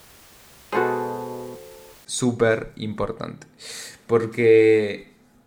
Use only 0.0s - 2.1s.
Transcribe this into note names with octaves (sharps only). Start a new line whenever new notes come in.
B2 G#3 F#4 G#4 A4 C5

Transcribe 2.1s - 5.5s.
Súper importante. Porque